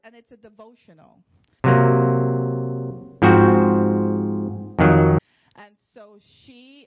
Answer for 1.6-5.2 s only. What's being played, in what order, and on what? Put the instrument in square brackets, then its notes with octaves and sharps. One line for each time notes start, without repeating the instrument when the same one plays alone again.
[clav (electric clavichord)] C3 F#3 A#3
G#2 F3 C4 F#4
F2 D#3 F#3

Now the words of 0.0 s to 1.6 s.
And it's a devotional.